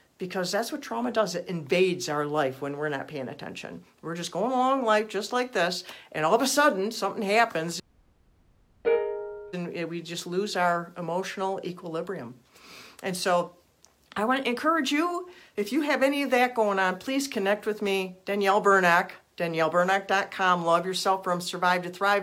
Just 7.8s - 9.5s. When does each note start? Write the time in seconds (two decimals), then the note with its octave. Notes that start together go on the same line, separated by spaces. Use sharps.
8.85 G#4 A#4 D#5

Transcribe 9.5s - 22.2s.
and we just lose our emotional equilibrium. And so I want to encourage you, if you have any of that going on, please connect with me, Danielle Bernock, daniellebernock.com. Love yourself from Survive to Thrive.